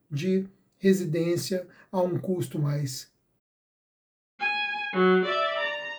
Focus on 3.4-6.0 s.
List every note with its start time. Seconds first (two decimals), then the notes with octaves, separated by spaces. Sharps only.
4.40 G#5
4.93 F#3
5.25 D5 E5
5.59 A#5